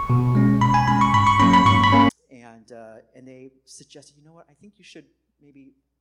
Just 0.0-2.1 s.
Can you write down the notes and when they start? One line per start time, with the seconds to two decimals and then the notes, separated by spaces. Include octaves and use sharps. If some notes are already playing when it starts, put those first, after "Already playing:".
Already playing: C#6
0.10 B2
0.35 G#3 C#4
0.61 B2 B5
0.74 G#5
0.88 G#3 C#4 B5
1.01 C#6
1.14 G#2 B5
1.27 C#6
1.40 F#3 A#3 C#4 B5
1.53 B5
1.66 G#2 C#6
1.84 B5
1.92 A#3 C#4